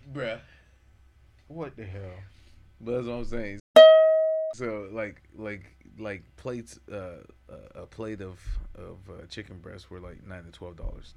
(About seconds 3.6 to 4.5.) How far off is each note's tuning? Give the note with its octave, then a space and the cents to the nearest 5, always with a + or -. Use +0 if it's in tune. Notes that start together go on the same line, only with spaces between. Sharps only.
D#5 +35